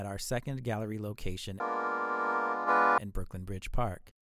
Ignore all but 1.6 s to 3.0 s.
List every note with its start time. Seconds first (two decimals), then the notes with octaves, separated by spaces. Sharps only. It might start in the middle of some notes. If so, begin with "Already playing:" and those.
Already playing: G#3 A#3 B3 D4 F4 A#4
2.68 B3 B4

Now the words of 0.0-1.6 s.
our second gallery location